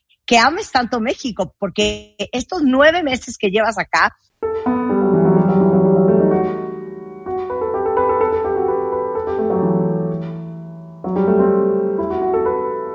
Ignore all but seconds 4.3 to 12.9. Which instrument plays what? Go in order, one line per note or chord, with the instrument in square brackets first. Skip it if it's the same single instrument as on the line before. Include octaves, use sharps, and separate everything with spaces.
[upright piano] A4
B3
G3
F#3
E3
F#3
G3
F#3
E3
F#3
G3
F#3
A3
D#4
F#4
F#4
B4
A4
G4
A4
B4
A4
A4
A4
G4
F#4
B4
B4
A4
G4
A3
F#3
E3
F#3
G3
A3
C4
E4
F#4
F#4
A4
B4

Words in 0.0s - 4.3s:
que ames tanto México, porque estos nueve meses que llevas acá,